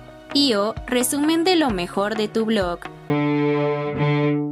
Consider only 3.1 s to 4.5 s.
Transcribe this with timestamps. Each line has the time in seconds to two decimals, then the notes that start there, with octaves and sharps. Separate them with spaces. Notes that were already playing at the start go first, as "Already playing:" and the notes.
Already playing: D3
3.96 D3